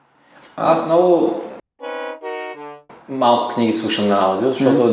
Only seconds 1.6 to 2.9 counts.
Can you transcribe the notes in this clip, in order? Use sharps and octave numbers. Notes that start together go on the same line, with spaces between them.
C4 C#4 D#4 B4
D#4 F#4 A#4
D3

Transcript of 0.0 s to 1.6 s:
Аз много